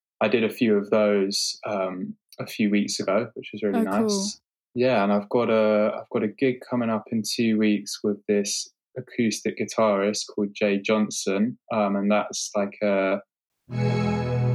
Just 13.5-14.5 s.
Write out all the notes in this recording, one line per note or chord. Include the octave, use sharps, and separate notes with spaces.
E2 B2 G#3 G#5 E6 C#7
B2